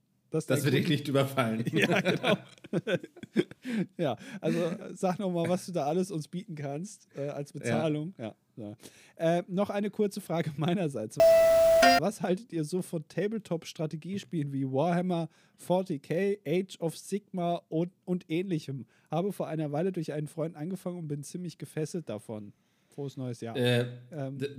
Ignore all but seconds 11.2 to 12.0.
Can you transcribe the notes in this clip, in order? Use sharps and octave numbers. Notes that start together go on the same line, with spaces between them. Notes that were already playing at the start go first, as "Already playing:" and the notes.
Already playing: E5
C4 F5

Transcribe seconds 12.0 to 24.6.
Was haltet ihr so von Tabletop-Strategiespielen wie Warhammer 40k, Age of Sigma und, und ähnlichem? Habe vor einer Weile durch einen Freund angefangen und bin ziemlich gefesselt davon. Frohes neues Jahr. Äh, ähm,